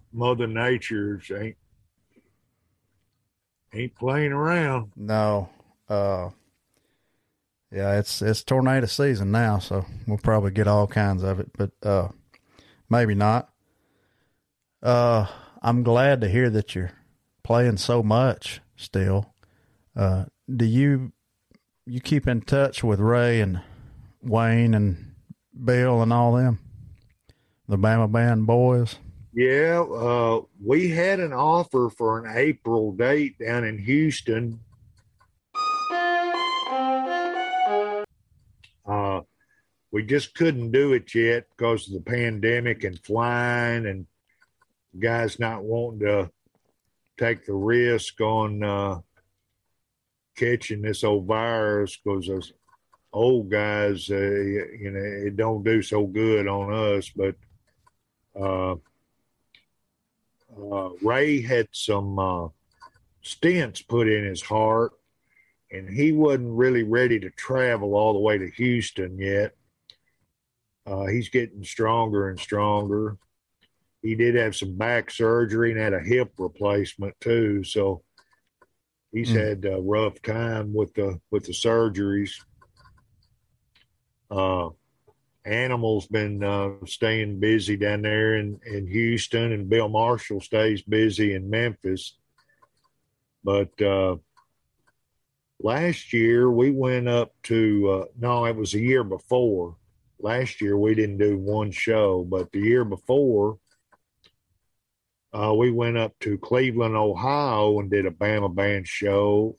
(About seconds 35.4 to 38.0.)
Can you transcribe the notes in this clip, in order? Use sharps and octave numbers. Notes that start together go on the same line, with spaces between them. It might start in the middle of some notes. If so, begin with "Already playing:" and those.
D#6
F4
C6
C4
F4
F#5
G#3